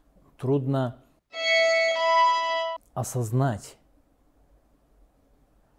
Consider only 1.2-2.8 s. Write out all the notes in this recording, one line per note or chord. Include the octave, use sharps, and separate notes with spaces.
E5 C#7
E5 B5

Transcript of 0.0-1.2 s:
трудно